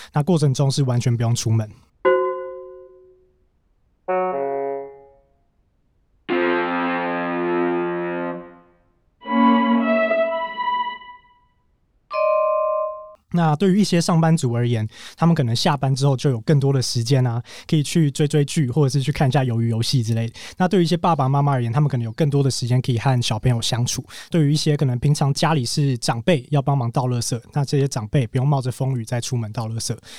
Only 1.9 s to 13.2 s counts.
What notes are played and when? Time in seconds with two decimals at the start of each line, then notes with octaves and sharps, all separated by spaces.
2.05 F#4 C5
4.08 F#3
4.33 C#3
6.30 F3 C4
9.26 A#3 C#4 B5
9.82 E5
10.29 B5
12.11 D5 D#5 C6 D6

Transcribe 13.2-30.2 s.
那对于一些上班族而言，他们可能下班之后就有更多的时间啊，可以去追追剧，或者是去看一下鱿鱼游戏之类的。那对于一些爸爸妈妈而言，他们可能有更多的时间可以和小朋友相处。对于一些可能平常家里是长辈要帮忙倒垃圾，那这些长辈不用冒着风雨再出门倒垃圾。